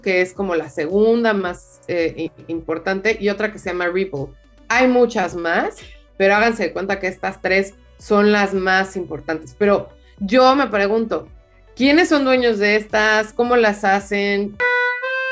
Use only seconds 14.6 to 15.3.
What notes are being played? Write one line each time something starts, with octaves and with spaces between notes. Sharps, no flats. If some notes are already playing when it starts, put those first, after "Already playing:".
Already playing: B4
C5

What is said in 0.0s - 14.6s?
que es como la segunda más eh, importante, y otra que se llama Ripple. Hay muchas más, pero háganse cuenta que estas tres son las más importantes. Pero yo me pregunto, ¿quiénes son dueños de estas? ¿Cómo las hacen?